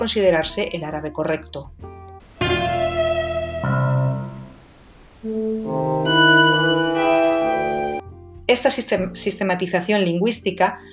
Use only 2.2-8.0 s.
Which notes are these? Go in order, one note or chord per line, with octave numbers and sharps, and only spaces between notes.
E1 F4 E5
C2
A3
C3 D#3
E4 F#6
E3
G#4 E5 G5
D2 G5